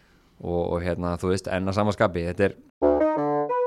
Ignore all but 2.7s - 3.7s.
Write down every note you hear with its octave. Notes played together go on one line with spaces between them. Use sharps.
D2
D#4
D3
B4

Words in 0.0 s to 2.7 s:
Og, og hérna þú veist enna samanskapi, þetta er